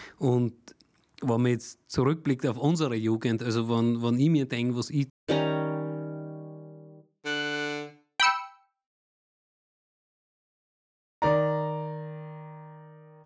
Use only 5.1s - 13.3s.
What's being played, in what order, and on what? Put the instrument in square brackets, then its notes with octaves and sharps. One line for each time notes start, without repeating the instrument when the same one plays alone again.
[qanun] D#3 G3 C#4 A#5
[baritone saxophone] D3 [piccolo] F#6
[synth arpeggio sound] G5 B5 E6 C#7
[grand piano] D#3 D5 A#5